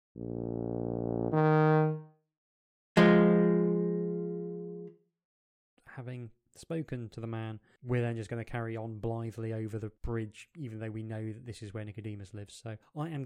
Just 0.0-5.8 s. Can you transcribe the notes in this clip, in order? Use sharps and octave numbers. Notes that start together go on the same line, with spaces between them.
A#1
D#3
F3 G#3